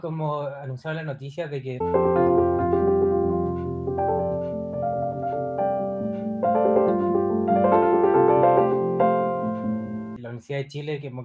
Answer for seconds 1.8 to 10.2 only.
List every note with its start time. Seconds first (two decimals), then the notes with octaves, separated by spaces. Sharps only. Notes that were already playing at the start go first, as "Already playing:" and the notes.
Already playing: F2 A4
1.94 F3 G4 C5
2.05 G4
2.16 C3 F4
2.27 F4
2.37 F2 G4
2.58 F2 F4
2.73 G4
2.80 G3
2.87 G4
3.01 G3 G4
3.11 F4
3.23 F2
3.30 F4
3.44 C3
3.65 C3
3.87 C3 G4
3.97 D5 G5
4.08 F3 A4 D5
4.19 A4 D5
4.30 C3
4.50 A3
4.73 C3 D5
4.82 F5
4.92 C3 D5
5.02 F5
5.11 C3 D5
5.22 F5
5.32 C3 A4 D5
5.58 G3 D5 G5
5.79 G3
6.00 A2
6.22 A3
6.43 A2 C5 F5
6.55 A4 D5
6.65 A3 G4 C5
6.76 G4 C5
6.86 G2 F4
7.00 F4
7.08 G2
7.15 G4
7.30 A3
7.48 G2 F5
7.55 D5
7.64 C5
7.71 G3 F4 A4
7.82 F4
7.93 G3 G4
8.03 G4
8.14 C3 F4 A4
8.28 A4 D5
8.36 C3
8.43 C5 F5
8.57 A3 G4 C5
8.71 G4
8.78 F3
8.99 A3 C5 F5
9.22 A3
9.43 A2
9.64 A2
9.86 A2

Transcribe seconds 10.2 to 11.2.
la Universidad de Chile como